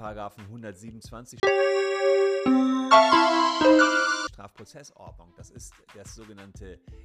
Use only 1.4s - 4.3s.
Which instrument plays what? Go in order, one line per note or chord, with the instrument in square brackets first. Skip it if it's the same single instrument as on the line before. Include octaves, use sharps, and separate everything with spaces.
[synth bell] G4 C#5
C4
E5 F5 A5 C#6 F6
E4 B5 C6
D#4 C5
D6 F6 F#6